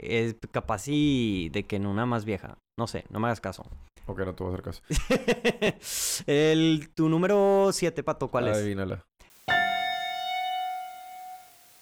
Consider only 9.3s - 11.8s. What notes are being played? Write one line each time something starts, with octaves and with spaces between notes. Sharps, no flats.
F5 F#5 A6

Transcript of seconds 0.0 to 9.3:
Es capaz y de que en una más vieja. No sé, no me hagas caso. Ok, no te voy a hacer caso. el, tu número 7, Pato, ¿cuál es? Adivínala.